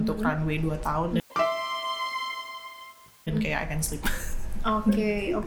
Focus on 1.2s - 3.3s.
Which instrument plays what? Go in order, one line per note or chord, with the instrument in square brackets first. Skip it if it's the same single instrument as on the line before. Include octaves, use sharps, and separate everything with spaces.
[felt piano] E5 D6 [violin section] C6